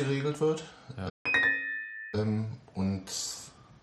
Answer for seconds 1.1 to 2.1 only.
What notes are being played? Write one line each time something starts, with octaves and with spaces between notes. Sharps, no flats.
D#7
A#6
A6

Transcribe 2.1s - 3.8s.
Ähm, und